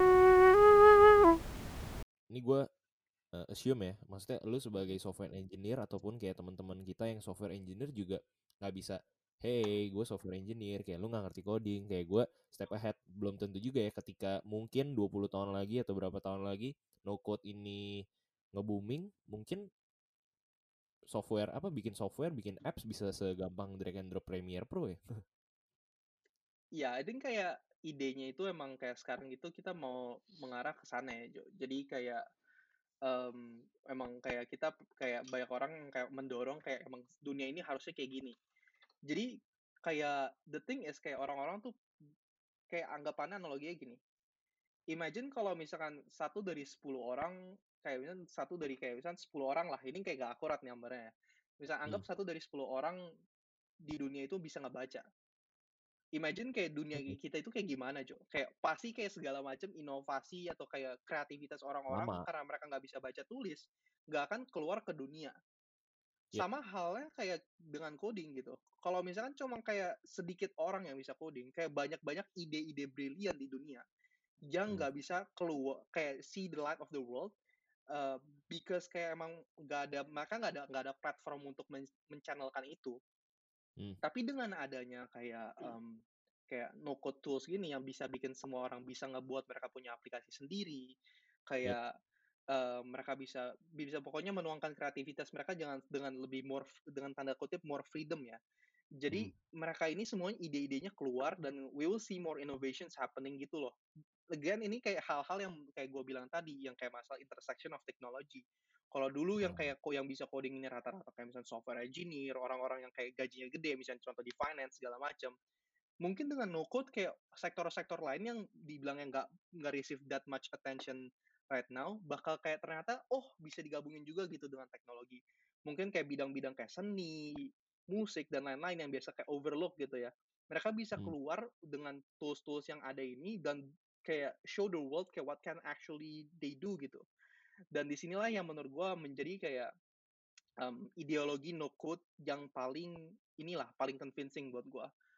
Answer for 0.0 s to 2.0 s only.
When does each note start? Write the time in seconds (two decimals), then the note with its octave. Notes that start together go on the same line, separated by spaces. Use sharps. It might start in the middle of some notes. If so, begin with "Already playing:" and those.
Already playing: F#4
0.54 G#4
1.24 E4